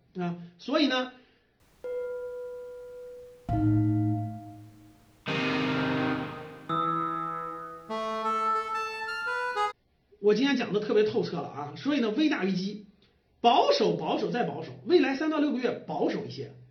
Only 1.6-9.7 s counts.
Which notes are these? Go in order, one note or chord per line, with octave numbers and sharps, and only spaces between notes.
B4
A2 D#4 F5
C3 D#3
E3 D#6 E6
A3
A4
A4
A5
F6
B4
G#4